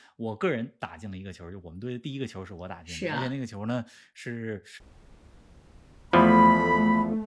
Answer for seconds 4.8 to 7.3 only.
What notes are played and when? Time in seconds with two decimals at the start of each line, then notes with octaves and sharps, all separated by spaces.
6.13 E2 F3 A3 B5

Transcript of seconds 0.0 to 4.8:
我个人打进了一个球，就我们队的第一个球是我打进的，是啊而且那个球呢是